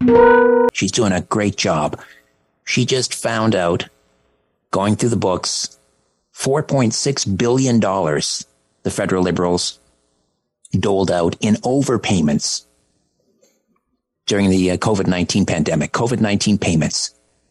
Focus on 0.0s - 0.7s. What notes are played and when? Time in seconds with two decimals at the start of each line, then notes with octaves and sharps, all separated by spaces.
0.01 B3
0.08 A#4
0.15 B4